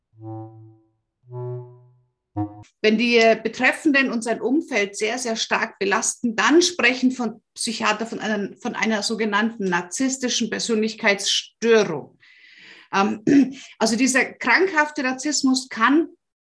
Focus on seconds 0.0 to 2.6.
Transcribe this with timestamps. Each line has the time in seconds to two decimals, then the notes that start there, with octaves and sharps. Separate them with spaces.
0.15 A2
1.25 B2
2.36 G#2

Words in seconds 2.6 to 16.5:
wenn die Betreffenden und sein Umfeld sehr, sehr stark belasten, dann sprechen von Psychiater von einer, von einer sogenannten narzisstischen Persönlichkeitsstörung. Ähm, also dieser krankhafte Narzissmus kann